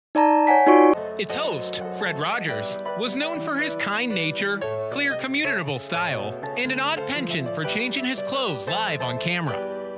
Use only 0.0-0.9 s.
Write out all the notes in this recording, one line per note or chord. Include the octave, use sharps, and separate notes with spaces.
D#4 D5 A5 A#5
C#5 F#5 G#5 B6
D#4 F4 F#4 D5 C#6 D7